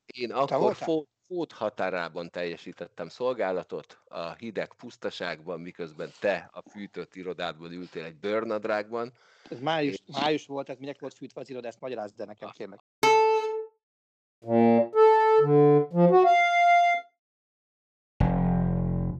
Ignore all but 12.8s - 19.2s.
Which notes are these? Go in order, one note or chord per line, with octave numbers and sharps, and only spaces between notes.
A4
A#2
A4
D3
F3
F#4
F5
F1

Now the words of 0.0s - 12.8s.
én, akkor voltál? fót, határában teljesítettem szolgálatot a hideg pusztaságban, miközben te a fűtött irodádban ültél egy bőrnadrágban. Ez május, május volt, tehát minek volt fűtve az iroda, ezt magyarázd el nekem, kérlek.